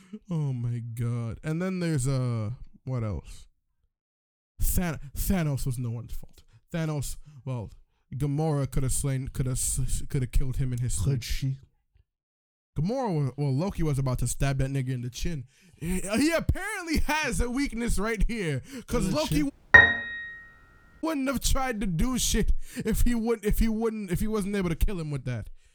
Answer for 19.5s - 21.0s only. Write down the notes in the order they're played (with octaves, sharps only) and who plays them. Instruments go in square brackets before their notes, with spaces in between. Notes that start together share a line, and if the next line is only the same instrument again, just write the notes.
[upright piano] A#6